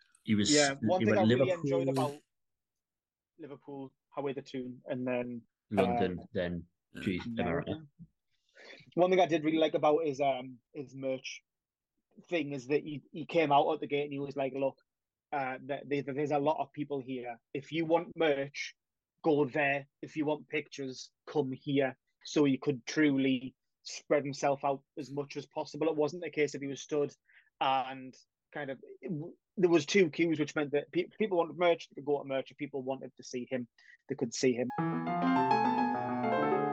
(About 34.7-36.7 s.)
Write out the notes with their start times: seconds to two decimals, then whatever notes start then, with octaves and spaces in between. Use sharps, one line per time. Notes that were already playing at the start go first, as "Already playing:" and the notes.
Already playing: G#5
34.78 E3
34.92 B3
35.07 F3 F5
35.22 C4
35.27 F5
35.36 C3 A5
35.51 A3 G#5
35.64 B3 A5
35.78 B3 G#5
35.94 B2
36.08 B2
36.23 A3 F5
36.32 C5
36.38 D3
36.42 A4
36.51 D3 G#4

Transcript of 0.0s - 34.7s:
he was. Yeah, one thing I really enjoyed about Liverpool, Highway the Tune, and then London, um, then yeah. America. One thing I did really like about his um his merch thing is that he, he came out at the gate and he was like, look, uh, there's a lot of people here. If you want merch, go there. If you want pictures, come here. so he could truly spread himself out as much as possible. It wasn't a case of he was stood and kind of there was two cues, which meant that pe- people wanted merch, they could go to merch. If people wanted to see him, they could see him.